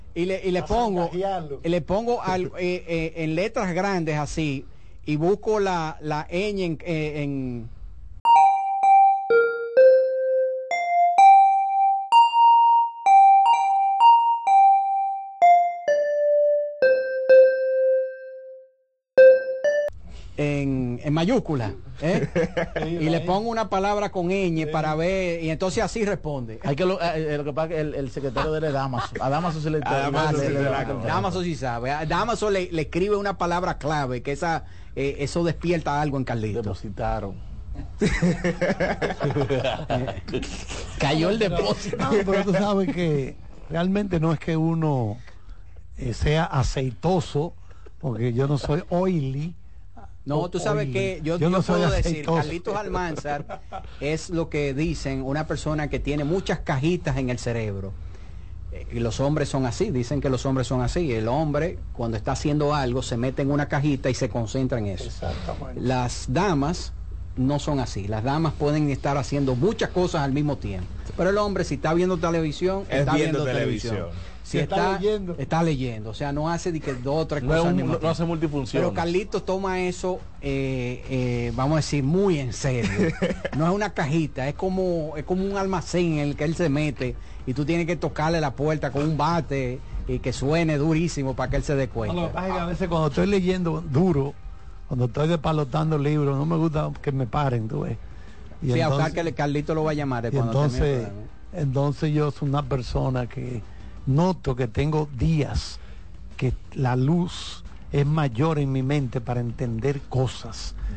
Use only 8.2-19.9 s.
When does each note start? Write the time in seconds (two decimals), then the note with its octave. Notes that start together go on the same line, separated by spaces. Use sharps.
8.25 A#5
8.36 G5
8.83 G5
9.30 A#4
9.77 C5
10.71 F5
11.18 G5
12.12 A#5
13.06 G5
13.46 A#5
13.53 G5
14.00 A#5
14.47 G5
15.42 F5
15.88 D5
16.82 C5
17.29 C5
19.18 C5
19.64 D5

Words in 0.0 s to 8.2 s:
y le, y le pongo, y le pongo al- eh, eh, en letras grandes así y busco la, la ñ en, eh, en,